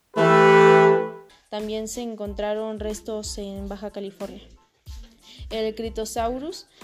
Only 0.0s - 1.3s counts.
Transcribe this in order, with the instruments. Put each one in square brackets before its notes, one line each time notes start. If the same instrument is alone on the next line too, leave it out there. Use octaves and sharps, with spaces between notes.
[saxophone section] E3 A3 [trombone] G4 [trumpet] B4